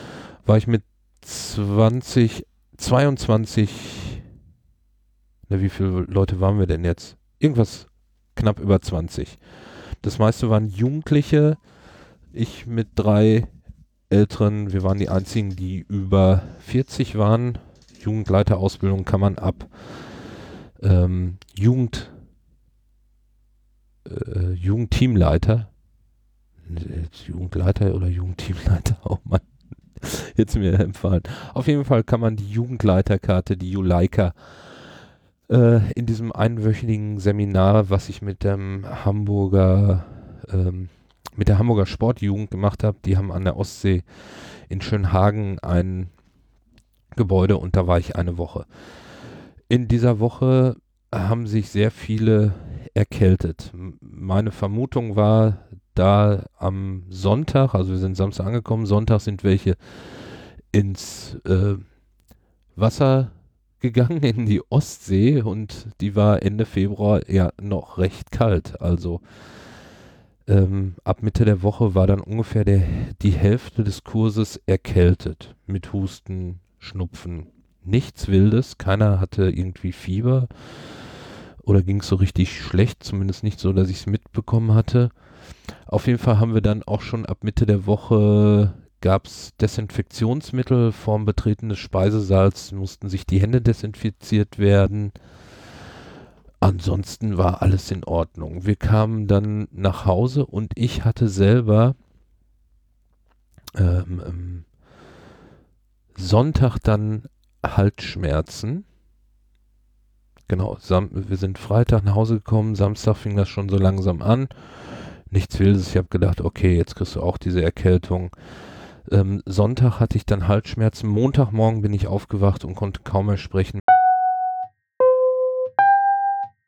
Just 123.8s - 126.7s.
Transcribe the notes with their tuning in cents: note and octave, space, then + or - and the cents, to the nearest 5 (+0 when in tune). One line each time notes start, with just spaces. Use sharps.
F#5 +5
C5 -35
G5 +25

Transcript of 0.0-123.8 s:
War ich mit 20, 22, na, wie viele Leute waren wir denn jetzt? Irgendwas knapp über 20. Das meiste waren Jugendliche. Ich mit drei Älteren. Wir waren die einzigen, die über 40 waren. Jugendleiterausbildung kann man ab ähm, Jugend äh, Jugendteamleiter Jugendleiter oder Jugendteamleiter, oh Mann, jetzt mir empfallen. Auf jeden Fall kann man die Jugendleiterkarte, die Juleika, äh, in diesem einwöchigen Seminar, was ich mit dem Hamburger, ähm, mit der Hamburger Sportjugend gemacht habe, die haben an der Ostsee in Schönhagen ein Gebäude und da war ich eine Woche. In dieser Woche haben sich sehr viele erkältet. Meine Vermutung war, da am Sonntag, also wir sind Samstag angekommen, Sonntag sind welche ins äh, Wasser gegangen, in die Ostsee und die war Ende Februar ja noch recht kalt. Also ähm, ab Mitte der Woche war dann ungefähr der, die Hälfte des Kurses erkältet mit Husten, Schnupfen. Nichts Wildes, keiner hatte irgendwie Fieber oder ging es so richtig schlecht, zumindest nicht so, dass ich es mitbekommen hatte. Auf jeden Fall haben wir dann auch schon ab Mitte der Woche gab es Desinfektionsmittel vorm Betreten des Speisesaals, mussten sich die Hände desinfiziert werden. Ansonsten war alles in Ordnung. Wir kamen dann nach Hause und ich hatte selber ähm, ähm, Sonntag dann Halsschmerzen. Genau, wir sind Freitag nach Hause gekommen, Samstag fing das schon so langsam an nichts Wildes. Ich habe gedacht, okay, jetzt kriegst du auch diese Erkältung. Ähm, Sonntag hatte ich dann Halsschmerzen. Montagmorgen bin ich aufgewacht und konnte kaum mehr sprechen.